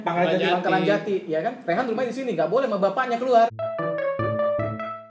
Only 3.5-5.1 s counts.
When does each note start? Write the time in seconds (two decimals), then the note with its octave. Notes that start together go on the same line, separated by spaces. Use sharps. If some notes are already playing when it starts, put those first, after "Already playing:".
Already playing: A2
3.59 E5
3.78 E3 D5
3.98 C#5
4.19 A2 D5
4.39 D5
4.59 A2 E5
4.79 E5